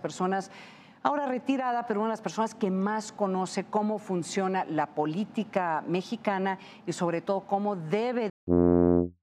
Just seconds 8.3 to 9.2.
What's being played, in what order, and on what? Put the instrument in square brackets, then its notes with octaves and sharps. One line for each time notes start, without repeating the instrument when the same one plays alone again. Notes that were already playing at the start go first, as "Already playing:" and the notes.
[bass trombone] F2